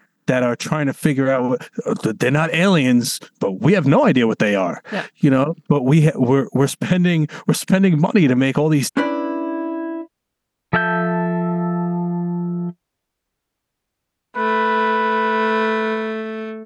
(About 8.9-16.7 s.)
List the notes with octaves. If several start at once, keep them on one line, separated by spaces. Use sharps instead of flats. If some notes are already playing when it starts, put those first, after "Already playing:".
C#4 D4 E4 B4 D5
F3 A4 E5 F#5 G6
A3 B4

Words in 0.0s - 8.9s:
that are trying to figure out what uh, they're not aliens, but we have no idea what they are. Yeah. You know, but we ha- we're we're spending we're spending money to make all these